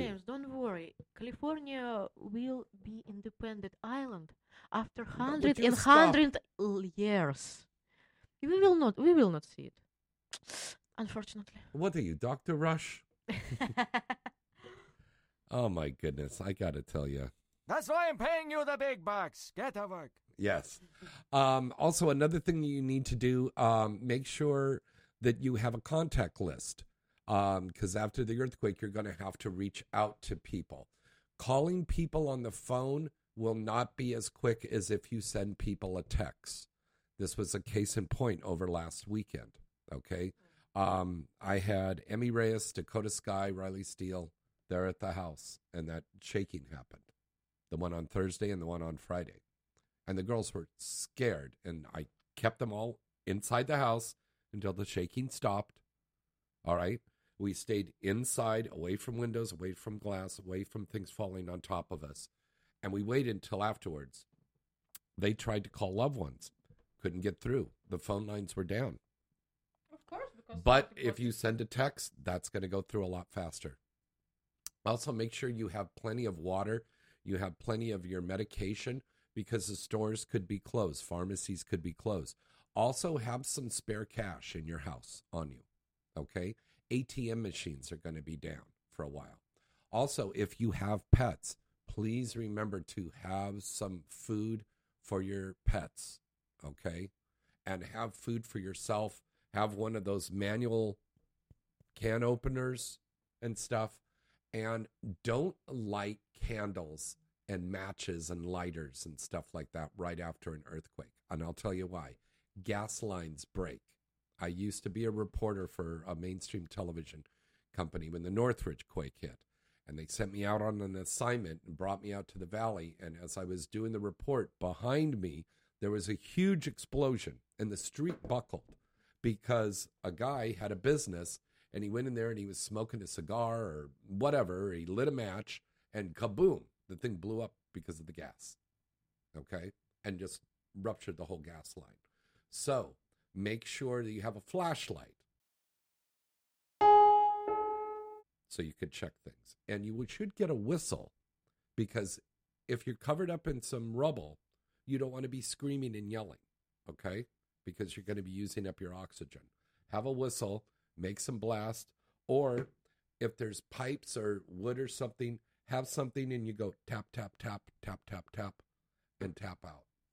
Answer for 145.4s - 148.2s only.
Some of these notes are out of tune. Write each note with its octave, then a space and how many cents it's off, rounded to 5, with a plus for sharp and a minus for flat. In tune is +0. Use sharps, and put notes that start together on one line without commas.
G#4 +0
G#4 +45